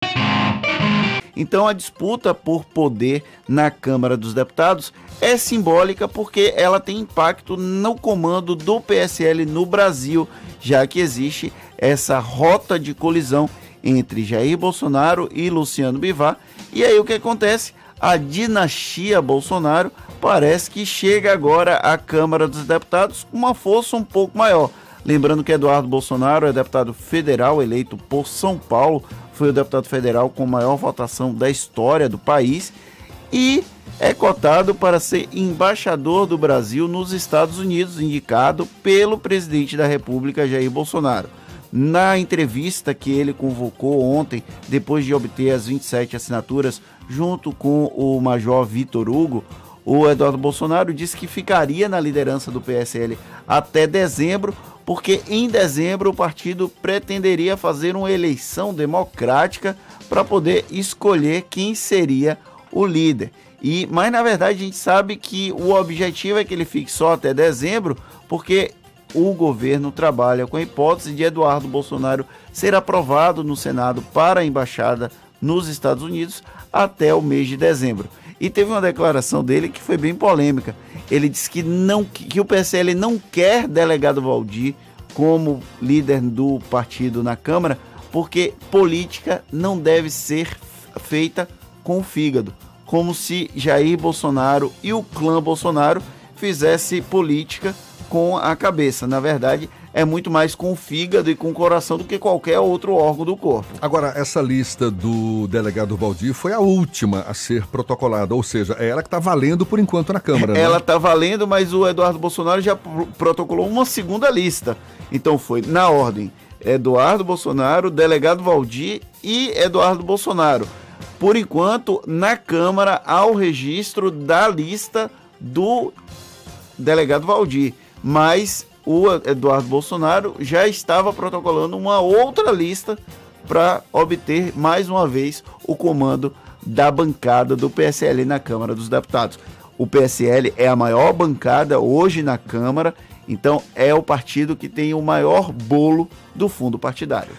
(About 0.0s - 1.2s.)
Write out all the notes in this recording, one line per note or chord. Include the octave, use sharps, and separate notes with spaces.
F#4
G#2 C3
D#4 D5
D#2 G#3
B2 G4